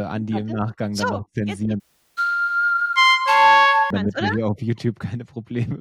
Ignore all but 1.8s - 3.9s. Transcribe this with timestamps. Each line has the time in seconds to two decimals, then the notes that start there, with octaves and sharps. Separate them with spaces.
2.17 F6
2.97 C6
3.28 C#5 A5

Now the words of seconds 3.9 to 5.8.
damit wir hier auf YouTube keine Probleme